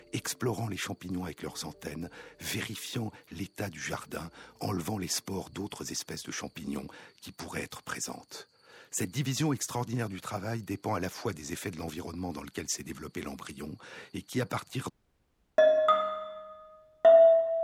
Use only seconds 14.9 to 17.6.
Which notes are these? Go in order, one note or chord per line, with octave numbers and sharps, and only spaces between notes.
D#5
D#6
E5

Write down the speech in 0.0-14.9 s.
explorant les champignons avec leurs antennes, vérifiant l'état du jardin, enlevant les spores d'autres espèces de champignons qui pourraient être présentes. Cette division extraordinaire du travail dépend à la fois des effets de l'environnement dans lequel s'est développé l'embryon et qui, à partir